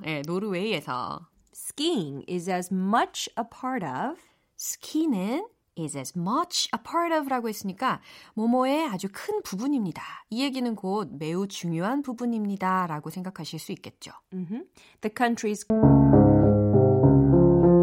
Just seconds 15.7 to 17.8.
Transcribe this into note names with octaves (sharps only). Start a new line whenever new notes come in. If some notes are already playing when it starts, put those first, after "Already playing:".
Already playing: A3
C#2
G#2
G#2
C3
C#2
F3
F3